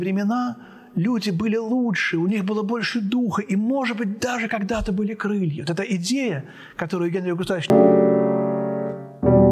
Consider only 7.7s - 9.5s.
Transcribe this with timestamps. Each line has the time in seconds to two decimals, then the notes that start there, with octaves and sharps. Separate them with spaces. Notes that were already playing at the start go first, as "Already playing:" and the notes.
Already playing: C#3 F#3 A3 D4 G4
9.23 E2 B2 G3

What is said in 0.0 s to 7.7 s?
времена люди были лучше, у них было больше духа, и, может быть, даже когда-то были крылья. Вот эта идея, которую Генри Густавович